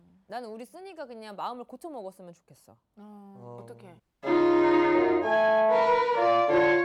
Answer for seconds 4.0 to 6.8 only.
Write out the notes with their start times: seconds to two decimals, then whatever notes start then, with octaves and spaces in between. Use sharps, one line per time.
4.24 C#3 D#4 F4
4.94 F#2
5.24 A3 G#5
5.70 A#4 B4
6.17 F4 D5
6.48 D3 F4 C#5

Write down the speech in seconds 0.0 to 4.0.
나는 우리 쓰니가 그냥 마음을 고쳐 먹었으면 좋겠어. 어. 어떻게?